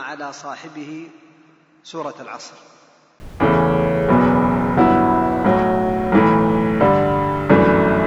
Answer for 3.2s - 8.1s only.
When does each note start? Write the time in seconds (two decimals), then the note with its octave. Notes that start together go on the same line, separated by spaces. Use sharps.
3.40 E2 C#3 E3 A3 C#4
4.08 F#1 E2 B2 F#3 B3
4.77 G1 G2 F#3 B3 E4
5.45 B1 A2 F#3
6.12 B1 A2 E3 A3
6.80 G2 D3 G3
7.49 G1 F#2 E3 A3 D4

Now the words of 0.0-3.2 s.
على صاحبه سورة العصر.